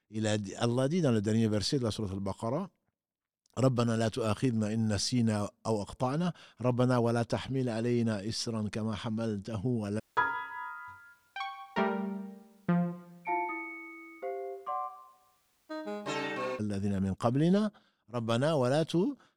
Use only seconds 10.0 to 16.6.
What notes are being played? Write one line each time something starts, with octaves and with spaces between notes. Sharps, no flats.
A#5 B5 D#6 F6 G#6
G5 C#6
G3 A3 A#4
F3
E4 F4 F5 A5 C#7 D7
E4 D#6 C#7
G4 C5 F5 C7
D5 F#5 C6 D6
D#4
G#3
C#3 G3 D#4 A4
B2